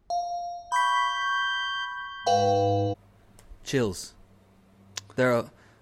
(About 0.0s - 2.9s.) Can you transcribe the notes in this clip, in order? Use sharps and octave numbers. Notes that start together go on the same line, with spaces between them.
F5
B5 C#6 G6 B6
G#2 B4 F5 G5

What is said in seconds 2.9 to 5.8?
Chills. They're